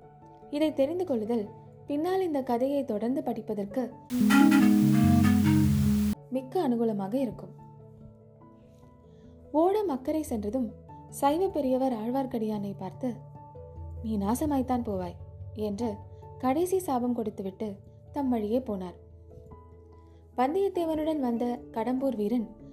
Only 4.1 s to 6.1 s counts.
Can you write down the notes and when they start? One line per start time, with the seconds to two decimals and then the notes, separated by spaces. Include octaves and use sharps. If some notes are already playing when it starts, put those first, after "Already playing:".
Already playing: B3
4.21 G#3
4.30 C#4
4.41 D#4
4.51 C#4
4.61 G#3 B3
4.82 C#3
4.93 A#3
5.03 F#2
5.23 G#3 B3
5.44 C#3 D#4
5.64 D#2
5.86 G#3